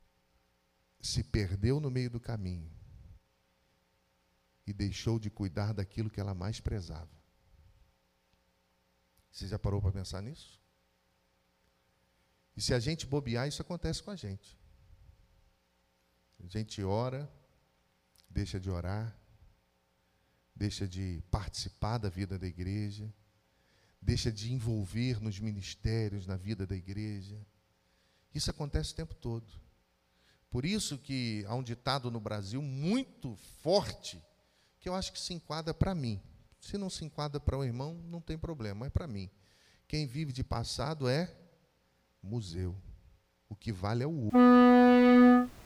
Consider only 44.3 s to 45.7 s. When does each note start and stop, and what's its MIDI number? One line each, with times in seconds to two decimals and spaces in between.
44.34 45.39 59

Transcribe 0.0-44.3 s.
se perdeu no meio do caminho e deixou de cuidar daquilo que ela mais prezava. Você já parou para pensar nisso? E se a gente bobear, isso acontece com a gente. A gente ora, deixa de orar, deixa de participar da vida da igreja, deixa de envolver nos ministérios, na vida da igreja. Isso acontece o tempo todo. Por isso que há um ditado no Brasil muito forte, que eu acho que se enquadra para mim. Se não se enquadra para o irmão, não tem problema, mas para mim. Quem vive de passado é museu. O que vale é o